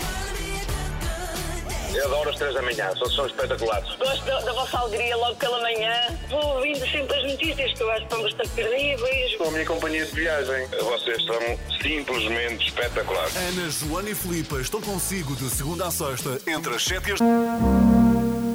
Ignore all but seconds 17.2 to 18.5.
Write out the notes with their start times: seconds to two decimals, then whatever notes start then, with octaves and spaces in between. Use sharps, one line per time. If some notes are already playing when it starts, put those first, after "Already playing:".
Already playing: A#3
17.59 C2 A#3